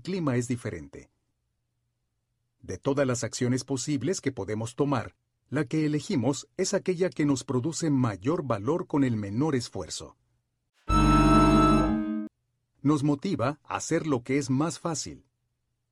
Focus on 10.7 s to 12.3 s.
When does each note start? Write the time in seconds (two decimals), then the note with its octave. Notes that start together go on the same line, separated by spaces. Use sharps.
10.89 G1 D2 G#3 A3 D#4 E6